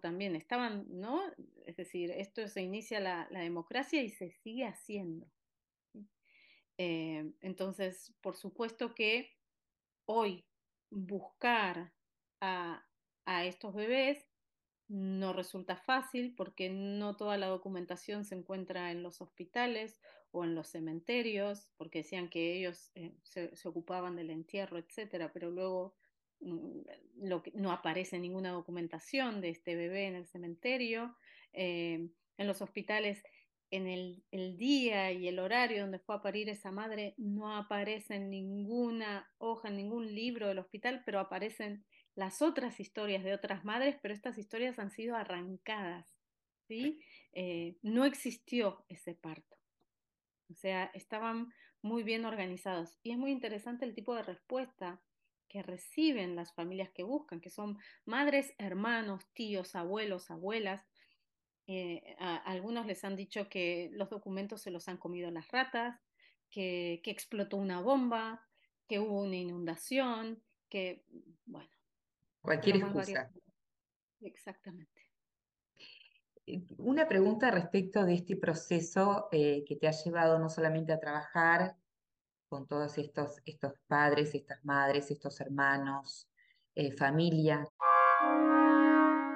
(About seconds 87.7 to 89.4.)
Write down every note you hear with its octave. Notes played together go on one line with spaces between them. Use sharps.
C5 F5 G#5 B5 C#6 D6
C#4 D#4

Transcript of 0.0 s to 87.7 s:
también, estaban, ¿no? Es decir, esto se inicia la, democracia y se sigue haciendo. Eh, entonces, por supuesto que hoy buscar a, estos bebés no resulta fácil porque no toda la documentación se encuentra en los hospitales o en los cementerios, porque decían que ellos eh, se, ocupaban del entierro, etcétera, pero luego mm, no aparece ninguna documentación de este bebé en el cementerio. Eh, en los hospitales en el, día y el horario donde fue a parir esa madre no aparece en ninguna hoja, en ningún libro del hospital, pero aparecen las otras historias de otras madres, pero estas historias han sido arrancadas, ¿sí? Eh, no existió ese parto. O sea, estaban muy bien organizados. Y es muy interesante el tipo de respuesta que reciben las familias que buscan, que son madres, hermanos, tíos, abuelos, abuelas, eh, a, algunos les han dicho que los documentos se los han comido las ratas, que, explotó una bomba, que hubo una inundación, que, bueno. Cualquier excusa. Exactamente. Eh, una pregunta respecto de este proceso eh, que te ha llevado no solamente a trabajar con todos estos, estos padres, estas madres, estos hermanos, familia